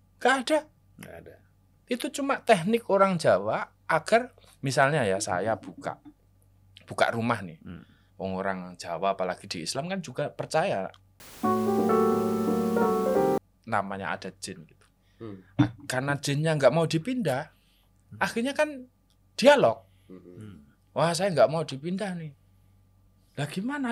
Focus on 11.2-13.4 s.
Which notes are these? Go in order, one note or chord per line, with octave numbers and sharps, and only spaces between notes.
A2 F#4
G4
F#3 A#3
F#4 A4
A2
F#3 A#3
A#4
C2 F#4 A4
C5
C3 D#3 G4 A#4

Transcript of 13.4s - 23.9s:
namanya ada jin gitu. Hmm. Nah, karena jinnya nggak mau dipindah akhirnya kan dialog. Hmm. wah saya nggak mau dipindah nih. Lah gimana?